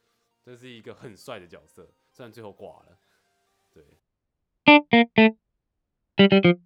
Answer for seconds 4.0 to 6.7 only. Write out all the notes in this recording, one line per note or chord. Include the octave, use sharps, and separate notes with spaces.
D4
A#3
A3
G3
G3
F3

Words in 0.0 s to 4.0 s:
这是一个很帅的角色。虽然最后挂了，对